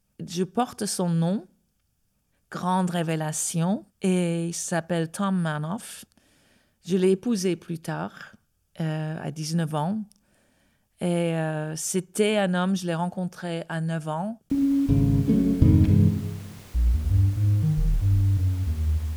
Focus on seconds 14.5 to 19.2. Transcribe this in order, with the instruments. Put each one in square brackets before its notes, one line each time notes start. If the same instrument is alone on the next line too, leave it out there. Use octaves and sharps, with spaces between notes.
[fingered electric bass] C#4
G#1 C#3
F#3 G#3 A3 C#4
F2 G#2 C3 D#3
G2 C3 E3 G#3
[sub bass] A#1
D#2
G2
G#2
D#3
D#1
G2
F#2
D#2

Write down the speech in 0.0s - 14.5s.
Je porte son nom, grande révélation, et il s'appelle Tom Manoff. Je l'ai épousé plus tard, euh, à 19 ans. Et euh, c'était un homme, je l'ai rencontré à 9 ans.